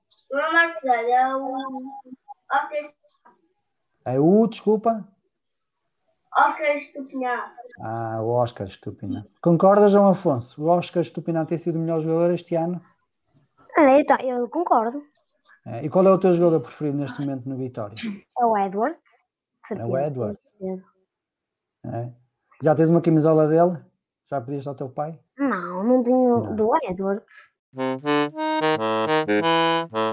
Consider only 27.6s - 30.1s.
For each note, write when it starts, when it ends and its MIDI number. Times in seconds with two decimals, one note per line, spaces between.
27.76 27.94 48
28.02 28.24 50
28.32 28.60 63
28.61 28.74 51
28.78 29.02 45
29.06 29.20 51
29.28 29.38 44
29.42 29.81 52
29.93 30.10 45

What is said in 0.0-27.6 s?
é Marcos Edwards. É o Oscar, É o, desculpa. Oscar Estupinhado. Ah, o Oscar Estupinante. Concordas, João Afonso? O Oscar Estupinante tem sido o melhor jogador este ano? É, tá, eu concordo. É, E qual é o teu jogador preferido neste momento no Vitória? É o Edwards. Certeza, É o Edwards. É. Já tens uma camisola dele? Já pediste ao teu pai? Não, não tenho Não. do Edwards.